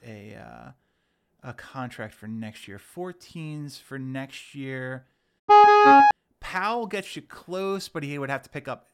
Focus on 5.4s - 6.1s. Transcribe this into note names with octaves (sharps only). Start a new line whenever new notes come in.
G#4 G#5
G#4
C#4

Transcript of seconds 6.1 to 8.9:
Powell gets you close, but he would have to pick up.